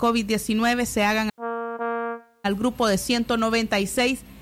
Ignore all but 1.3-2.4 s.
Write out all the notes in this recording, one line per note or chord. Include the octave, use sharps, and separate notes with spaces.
A#3
A#3